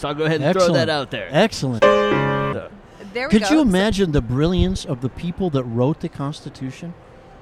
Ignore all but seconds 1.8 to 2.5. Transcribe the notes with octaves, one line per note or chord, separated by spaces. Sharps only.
G#3 C5 D5
C#3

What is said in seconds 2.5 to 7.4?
So- There we Could go. you imagine the brilliance of the people that wrote the Constitution?